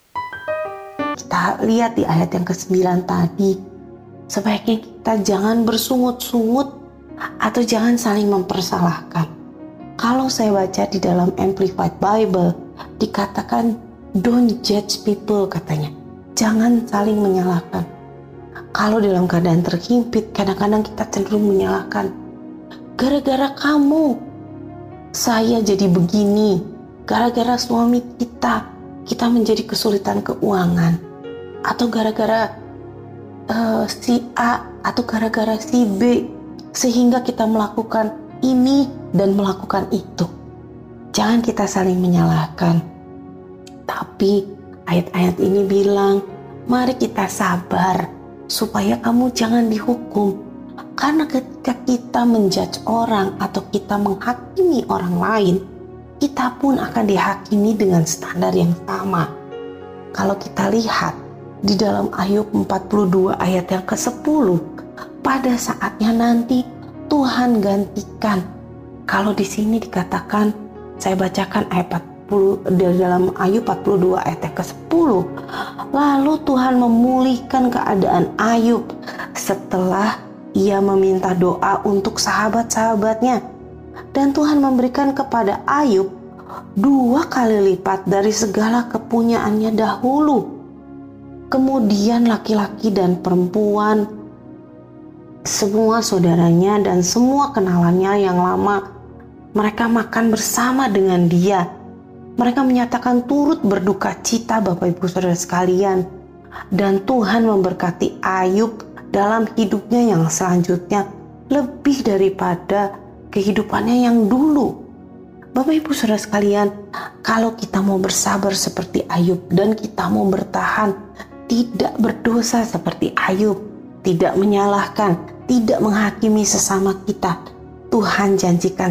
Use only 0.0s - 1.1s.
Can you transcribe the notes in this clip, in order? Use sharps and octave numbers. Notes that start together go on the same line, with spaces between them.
B5
G6
D#5
G4
D4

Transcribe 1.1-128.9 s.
kita lihat di ayat yang ke-9 tadi, sebaiknya kita jangan bersungut-sungut atau jangan saling mempersalahkan kalau saya baca di dalam Amplified Bible, dikatakan don't judge people katanya. Jangan saling menyalahkan. Kalau dalam keadaan terhimpit, kadang-kadang kita cenderung menyalahkan. Gara-gara kamu, saya jadi begini. Gara-gara suami kita, kita menjadi kesulitan keuangan. Atau gara-gara uh, si A atau gara-gara si B, sehingga kita melakukan ini dan melakukan itu. Jangan kita saling menyalahkan. Tapi ayat-ayat ini bilang, mari kita sabar supaya kamu jangan dihukum. Karena ketika kita menjudge orang atau kita menghakimi orang lain, kita pun akan dihakimi dengan standar yang sama. Kalau kita lihat di dalam Ayub 42 ayat yang ke-10, pada saatnya nanti Tuhan gantikan. Kalau di sini dikatakan, saya bacakan ayat 40 di dalam Ayub 42 ayat ke-10. Lalu Tuhan memulihkan keadaan Ayub setelah ia meminta doa untuk sahabat-sahabatnya. Dan Tuhan memberikan kepada Ayub dua kali lipat dari segala kepunyaannya dahulu. Kemudian laki-laki dan perempuan semua saudaranya dan semua kenalannya yang lama. Mereka makan bersama dengan dia. Mereka menyatakan turut berduka cita Bapak Ibu Saudara sekalian. Dan Tuhan memberkati Ayub dalam hidupnya yang selanjutnya lebih daripada kehidupannya yang dulu. Bapak Ibu Saudara sekalian, kalau kita mau bersabar seperti Ayub dan kita mau bertahan tidak berdosa seperti Ayub, tidak menyalahkan, tidak menghakimi sesama kita. Tuhan janjikan